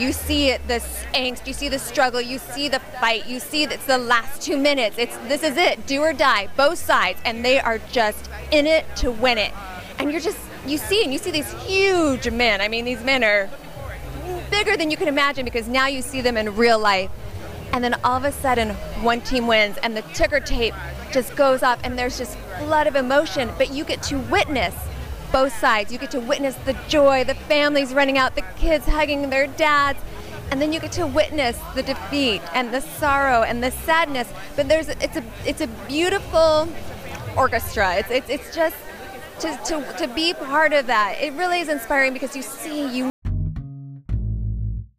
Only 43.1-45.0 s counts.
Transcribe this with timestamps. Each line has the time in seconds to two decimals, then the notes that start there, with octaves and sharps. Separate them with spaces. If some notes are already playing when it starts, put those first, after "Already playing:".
43.25 F#1 D#3
43.56 C#3
44.09 A1 G#2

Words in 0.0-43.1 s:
You see it, the angst. You see the struggle. You see the fight. You see it's the last two minutes. It's this is it, do or die, both sides, and they are just in it to win it. And you're just you see and you see these huge men. I mean, these men are bigger than you can imagine because now you see them in real life. And then all of a sudden, one team wins, and the ticker tape just goes off, and there's just flood of emotion. But you get to witness both sides. You get to witness the joy, the families running out, the kids hugging their dads, and then you get to witness the defeat and the sorrow and the sadness. But there's it's a it's a beautiful orchestra. It's it's it's just to, to, to be part of that, it really is inspiring because you see, you